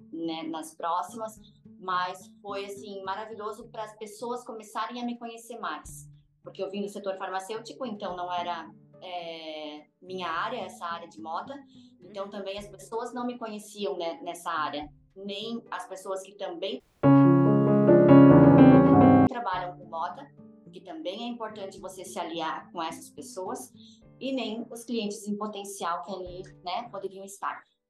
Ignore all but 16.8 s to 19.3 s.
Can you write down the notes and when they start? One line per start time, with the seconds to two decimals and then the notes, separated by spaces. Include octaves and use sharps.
17.03 C#3 C#4
17.24 F3
17.46 G#3
17.67 G#3
17.87 F3 D4
18.08 C#3 C#4
18.30 E2 D4
18.44 C#4
18.51 E2
18.58 C4
18.72 G3 C#4
18.87 C#4
18.93 G#2
19.01 C4